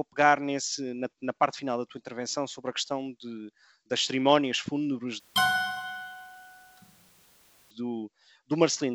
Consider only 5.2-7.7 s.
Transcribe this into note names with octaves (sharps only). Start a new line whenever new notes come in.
F#5 C6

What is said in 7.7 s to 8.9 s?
do, do Marcelino